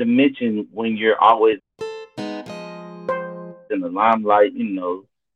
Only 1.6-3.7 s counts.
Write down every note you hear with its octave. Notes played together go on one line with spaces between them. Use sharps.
A4 C5
G#3 B3 D#4
F3 G#3 D#5
C5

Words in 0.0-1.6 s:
mention when you're always